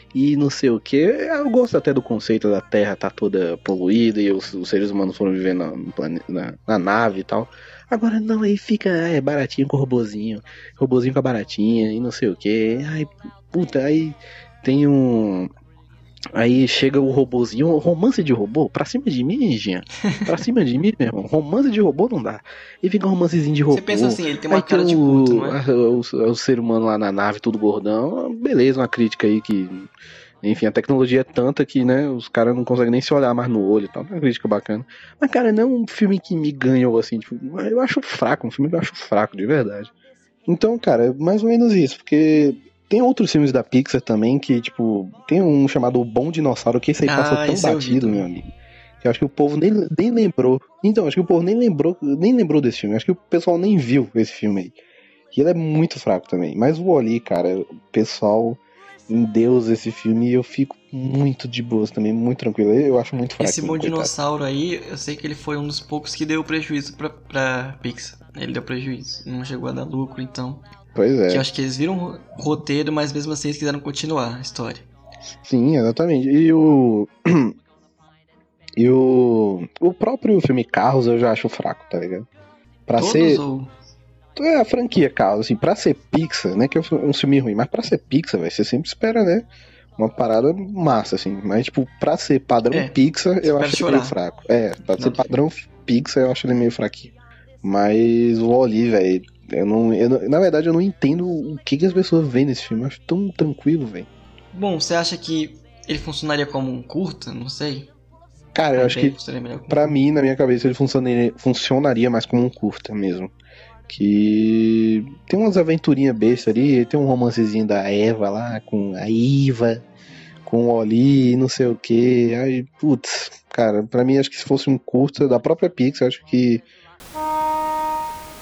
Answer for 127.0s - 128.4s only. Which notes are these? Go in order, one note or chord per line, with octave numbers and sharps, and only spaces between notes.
D#4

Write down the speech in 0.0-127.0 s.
e não sei o que. Eu gosto até do conceito da Terra tá toda poluída e os, os seres humanos foram viver na, na, na nave e tal. Agora não, aí fica é, baratinho com robozinho, robozinho com a baratinha e não sei o que. Ai, puta, aí tem um. Aí chega o robozinho, romance de robô, pra cima de mim, Jean. Pra cima de mim, meu irmão. Romance de robô não dá. E fica um romancezinho de robô. Você pensa assim, ele tem uma Aí cara de o, puto, não é? a- o, o ser humano lá na nave, tudo gordão. Beleza, uma crítica aí que. Enfim, a tecnologia é tanta que, né, os caras não conseguem nem se olhar mais no olho e tal. Uma crítica bacana. Mas, cara, não é um filme que me ganhou, assim, tipo, eu acho fraco, um filme que eu acho fraco, de verdade. Então, cara, é mais ou menos isso, porque tem outros filmes da Pixar também que, tipo, tem um chamado O Bom Dinossauro que esse aí Ah, passa tão batido, meu amigo. Que eu acho que o povo nem, nem lembrou. Então, acho que o povo nem lembrou, nem lembrou desse filme. Acho que o pessoal nem viu esse filme aí. E ele é muito fraco também. Mas o Oli, cara, o pessoal em Deus esse filme e eu fico muito de boas também, muito tranquilo. Eu acho muito fraco. Esse bom dinossauro aí, eu sei que ele foi um dos poucos que deu prejuízo pra, pra Pixar. Ele deu prejuízo, não chegou a dar lucro, então. Pois é. Que eu acho que eles viram o roteiro, mas mesmo assim eles quiseram continuar a história. Sim, exatamente. E o. E o. O próprio filme Carros eu já acho fraco, tá ligado? Pra Todos ser. ou. É a franquia Carros, assim, pra ser Pixar, né? Que é um filme ruim, mas pra ser Pixar, velho, você sempre espera, né? Uma parada massa, assim. Mas, tipo, pra ser padrão É, Pixar, eu acho ele chorar. meio fraco. É, pra ser Não. padrão Pixar, eu acho ele meio fraquinho. Mas o Oli, velho, eu não, eu não- Na verdade, eu não entendo o que, que as pessoas veem nesse filme. Eu acho tão tranquilo, velho. Bom, você acha que ele funcionaria como um curta? Não sei. Cara, eu acho que Pra mim, na minha cabeça, ele funcionaria, funcionaria mais como um curta mesmo. Que tem umas aventurinhas bestas ali, tem um romancezinho da Eva lá, com a Iva, com o Oli, não sei o que. Aí, putz, cara, pra mim, acho que se fosse um curta da própria Pixar, acho que